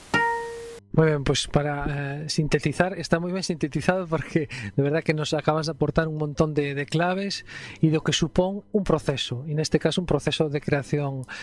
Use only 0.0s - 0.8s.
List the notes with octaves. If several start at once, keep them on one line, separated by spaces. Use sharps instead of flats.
A#4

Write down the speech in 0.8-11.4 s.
Muy bien, pues para eh, sintetizar, está muy bien sintetizado porque de verdad que nos acabas de aportar un montón de, de claves y de lo que supón un proceso, y en este caso un proceso de creación